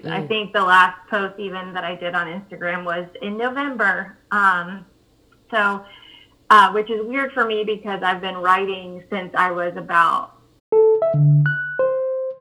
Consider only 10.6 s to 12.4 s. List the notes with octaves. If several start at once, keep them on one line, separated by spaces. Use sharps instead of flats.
A4
E5
D3
F#6
C5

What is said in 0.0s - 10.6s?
Mm. I think the last post even that I did on Instagram was in November. Um, so, uh, which is weird for me because I've been writing since I was about